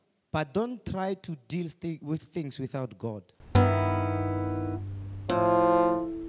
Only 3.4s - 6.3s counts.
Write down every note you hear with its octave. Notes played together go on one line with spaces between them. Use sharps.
G2 D#3 B3 E4
A2 F3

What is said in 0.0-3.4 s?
But don't try to deal thi- with things without God.